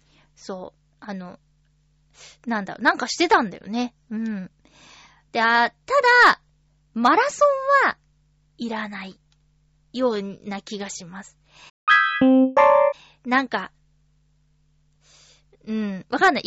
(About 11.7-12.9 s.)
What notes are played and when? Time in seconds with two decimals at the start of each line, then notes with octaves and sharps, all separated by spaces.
11.88 D#6 E6 G6 G#6 B6
12.21 C4
12.57 C#5 D5 A5 A#5 C6 D6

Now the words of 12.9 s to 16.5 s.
なんか、うん、わかんない。